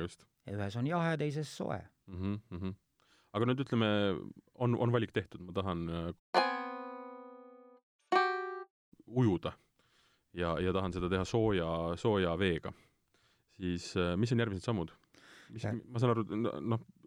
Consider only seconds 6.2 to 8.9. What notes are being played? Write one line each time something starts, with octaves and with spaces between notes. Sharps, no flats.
B3 C4 D5 G#5
F#4 G4